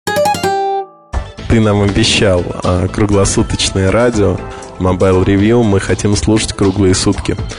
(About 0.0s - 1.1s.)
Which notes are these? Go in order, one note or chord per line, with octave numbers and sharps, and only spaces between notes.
G#4
D5
G#5
F5
G4